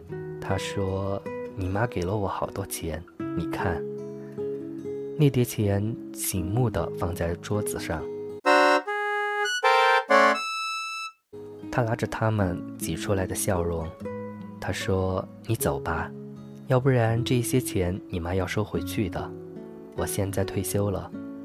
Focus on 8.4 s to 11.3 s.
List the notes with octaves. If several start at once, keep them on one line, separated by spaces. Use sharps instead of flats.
D4 F#4 C5 A#5 E6
G#4
F#6
A4 A#4 C5 G5 A5
A3 C#4 C#5 D5 F#5 C6
E6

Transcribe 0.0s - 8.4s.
他说：“你妈给了我好多钱，你看。”那叠钱醒目的放在桌子上，